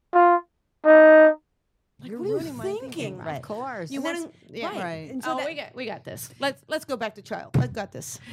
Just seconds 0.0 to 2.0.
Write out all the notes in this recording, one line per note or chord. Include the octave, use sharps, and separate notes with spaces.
F4
D#4